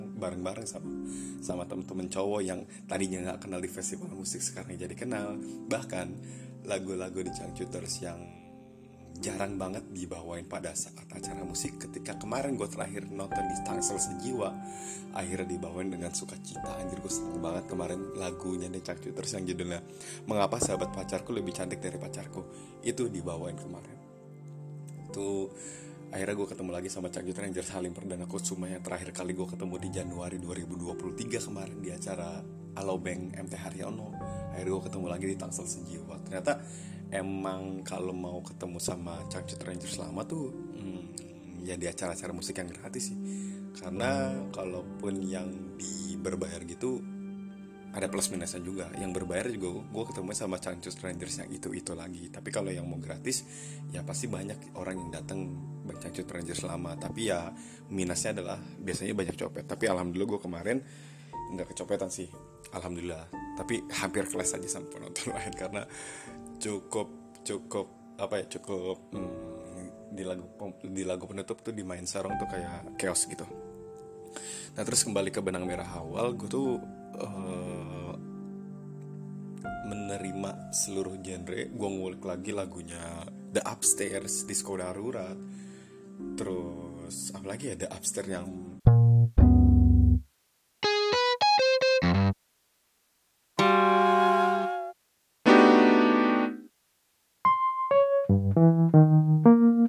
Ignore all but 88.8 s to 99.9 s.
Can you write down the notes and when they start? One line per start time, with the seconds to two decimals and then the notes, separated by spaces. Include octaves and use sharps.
88.87 A#2
89.38 C#2 F#2 B3
90.84 G#4
91.13 B4
91.42 G#5
91.59 C5
91.82 C5
92.03 F2
92.14 G2
93.59 G3 F#4 F5 G#5 C6
95.46 A3 B3 D4 D#4 F#4 G4
97.45 C6
97.91 C#5
98.29 G2
98.57 E3
98.94 D#3
99.46 A#3